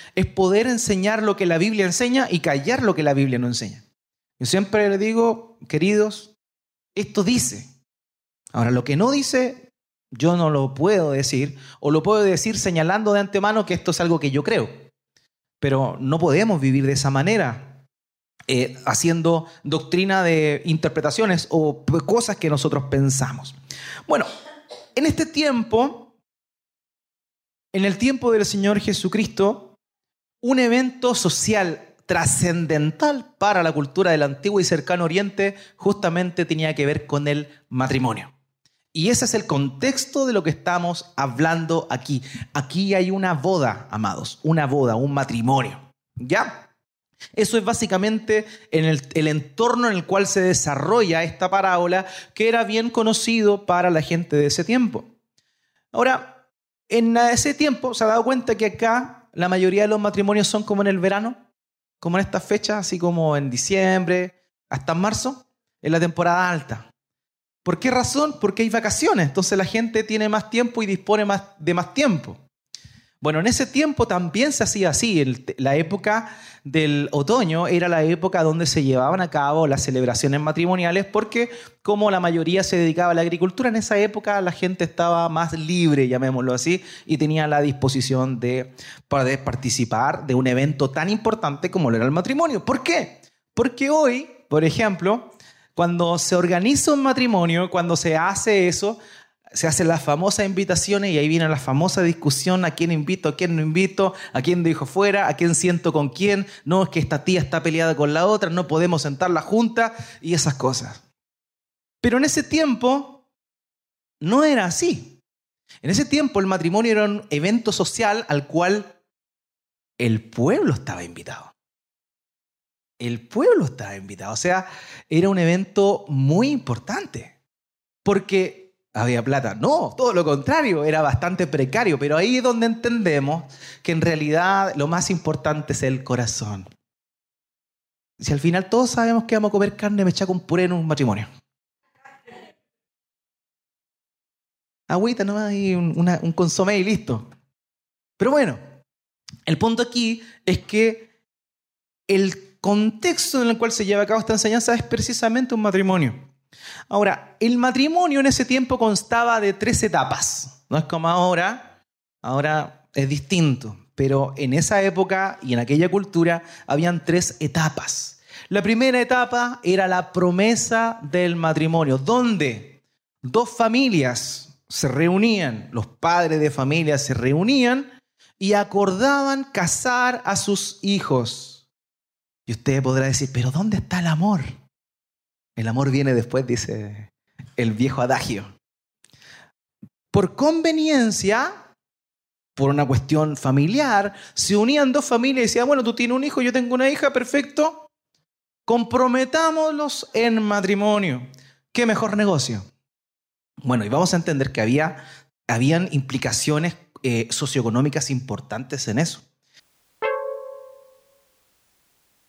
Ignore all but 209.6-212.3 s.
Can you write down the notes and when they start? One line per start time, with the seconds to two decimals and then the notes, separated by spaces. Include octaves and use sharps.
210.02 A4 C5 C#5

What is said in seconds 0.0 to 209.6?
es poder enseñar lo que la Biblia enseña y callar lo que la Biblia no enseña. Yo siempre le digo, queridos, esto dice. Ahora, lo que no dice, yo no lo puedo decir, o lo puedo decir señalando de antemano que esto es algo que yo creo. Pero no podemos vivir de esa manera, eh, haciendo doctrina de interpretaciones o cosas que nosotros pensamos. Bueno, en este tiempo, en el tiempo del Señor Jesucristo, un evento social trascendental para la cultura del antiguo y cercano Oriente justamente tenía que ver con el matrimonio. Y ese es el contexto de lo que estamos hablando aquí. Aquí hay una boda, amados, una boda, un matrimonio. ¿Ya? Eso es básicamente en el, entorno en el cual se desarrolla esta parábola, que era bien conocido para la gente de ese tiempo. Ahora, en ese tiempo se ha dado cuenta que acá la mayoría de los matrimonios son como en el verano, como en estas fechas, así como en diciembre, hasta marzo, en la temporada alta. ¿Por qué razón? Porque hay vacaciones, entonces la gente tiene más tiempo y dispone de más tiempo. Bueno, en ese tiempo también se hacía así. la época del otoño era la época donde se llevaban a cabo las celebraciones matrimoniales porque como la mayoría se dedicaba a la agricultura, en esa época la gente estaba más libre, llamémoslo así, y tenía la disposición de poder participar de un evento tan importante como lo era el matrimonio. ¿Por qué? Porque hoy, por ejemplo, cuando se organiza un matrimonio, cuando se hace eso, se hacen las famosas invitaciones y ahí viene la famosa discusión a quién invito, a quién no invito, a quién dejo fuera, a quién siento con quién, no es que esta tía está peleada con la otra, no podemos sentar la junta y esas cosas. Pero en ese tiempo no era así. En ese tiempo el matrimonio era un evento social al cual el pueblo estaba invitado. El pueblo estaba invitado, o sea, era un evento muy importante, porque había plata. No, todo lo contrario, era bastante precario, pero ahí es donde entendemos que en realidad lo más importante es el corazón. Si al final todos sabemos que vamos a comer carne mecha con puré en un matrimonio. Agüita nomás y un consomé y listo. Pero bueno, el punto aquí es que el contexto en el cual se lleva a cabo esta enseñanza es precisamente un matrimonio. Ahora, el matrimonio en ese tiempo constaba de tres etapas. No es como ahora, ahora es distinto, pero en esa época y en aquella cultura habían tres etapas. La primera etapa era la promesa del matrimonio, donde dos familias se reunían, los padres de familia se reunían y acordaban casar a sus hijos. Y usted podrá decir, pero ¿dónde está el amor? El amor viene después, dice el viejo adagio. Por conveniencia, por una cuestión familiar, se unían dos familias y decían, bueno, tú tienes un hijo, yo tengo una hija, perfecto, comprometámoslos en matrimonio. ¿Qué mejor negocio? Bueno, y vamos a entender que había, habían implicaciones eh, socioeconómicas importantes en eso.